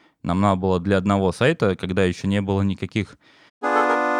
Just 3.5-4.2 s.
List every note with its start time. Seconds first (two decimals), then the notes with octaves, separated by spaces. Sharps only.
3.63 B3 D4 F4 G#4
3.75 A4
3.88 G#4 A#4